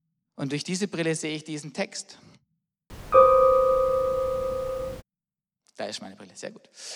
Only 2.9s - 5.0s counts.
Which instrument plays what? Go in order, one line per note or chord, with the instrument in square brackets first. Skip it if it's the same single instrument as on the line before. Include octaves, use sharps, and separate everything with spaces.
[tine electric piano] B4 C5 D6 D#6